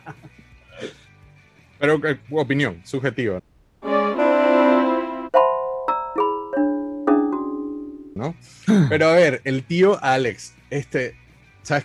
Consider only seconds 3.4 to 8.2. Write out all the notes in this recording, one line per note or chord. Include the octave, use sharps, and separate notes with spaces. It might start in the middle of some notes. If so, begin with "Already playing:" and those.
G#3 C#4 D5
C4 D4 E4 F4
C5 E5 F#5 A5 B5 C6
D5 A#5 E6
E4 G#4 B5
D4 C#5
C#4 D4 E4 G#4 D5 D#6
F#4